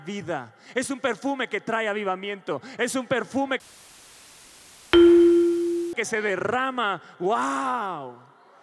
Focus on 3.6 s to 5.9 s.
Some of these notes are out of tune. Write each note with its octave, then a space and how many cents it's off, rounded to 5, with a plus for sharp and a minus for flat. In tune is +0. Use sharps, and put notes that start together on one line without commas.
F4 -30